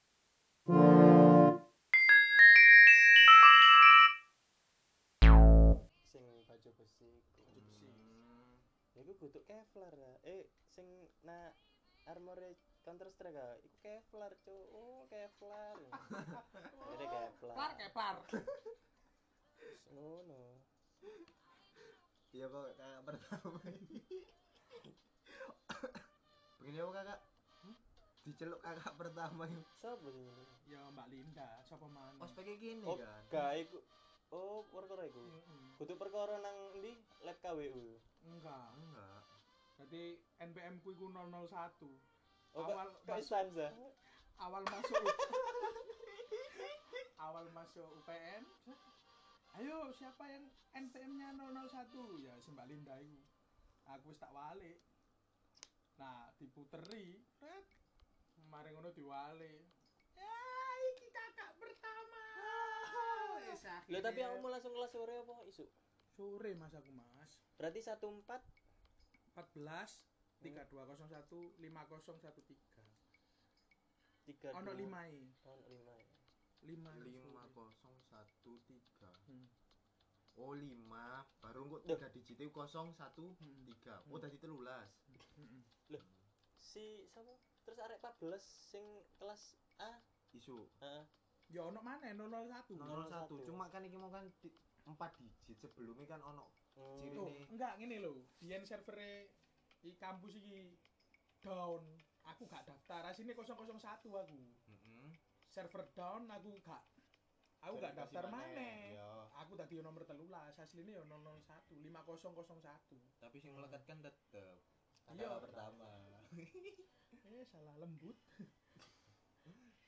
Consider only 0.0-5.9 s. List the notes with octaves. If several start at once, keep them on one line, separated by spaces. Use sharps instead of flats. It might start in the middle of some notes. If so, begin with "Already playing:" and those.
A#2 D3 F3 F4
C7
G#6
A#6
D7
E7
F#7
E6
D6
F#7
D7
A1